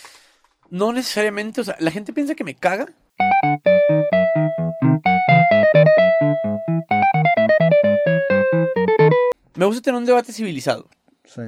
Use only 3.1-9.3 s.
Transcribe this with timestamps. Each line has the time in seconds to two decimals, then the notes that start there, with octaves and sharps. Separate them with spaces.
3.20 G2 F#5
3.31 G5
3.43 D3 F#5
3.66 F#2 D5
3.89 D#3
4.12 F#2 E5
4.36 D#3
4.58 E2
4.82 C3 D#3
5.05 F#2 F#5
5.28 C#3 E3 F5
5.51 G#2 E5
5.63 D#5
5.74 D#3 D5
5.86 D#5
5.97 F#2 E5
6.21 D3
6.44 G#2
6.68 E3
6.91 G#2 F#5
7.02 G5
7.14 D#3 F#5
7.25 F5
7.37 A2 E5
7.49 D#5
7.60 E3 E5
7.71 D5
7.83 G#2 D5
8.06 E3 C#5
8.30 G2 C5
8.53 E3
8.76 F#2 A#4
8.88 A4
8.99 D#3 A4
9.11 B4